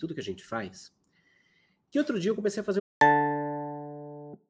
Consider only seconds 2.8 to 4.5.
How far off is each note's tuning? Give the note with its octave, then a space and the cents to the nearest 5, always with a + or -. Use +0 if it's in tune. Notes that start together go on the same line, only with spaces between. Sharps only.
D3 +0 A5 +0